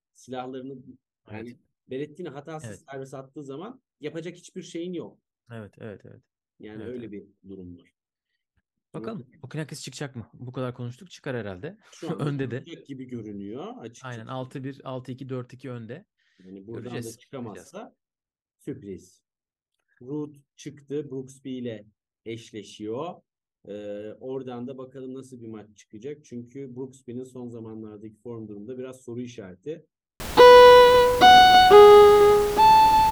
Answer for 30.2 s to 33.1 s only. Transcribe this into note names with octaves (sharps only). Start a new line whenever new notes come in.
B4
F#5
G#4
A5